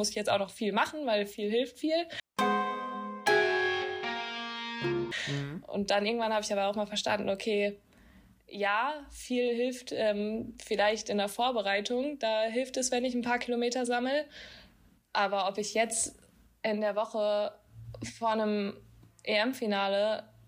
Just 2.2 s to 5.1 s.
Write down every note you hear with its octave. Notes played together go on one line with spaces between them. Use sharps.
G#3 B3 C5 F#5
F#4 G#4 C#5 E5 G5 G#5
A#3
C#2 F4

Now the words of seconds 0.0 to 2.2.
muss ich jetzt auch noch viel machen, weil viel hilft viel.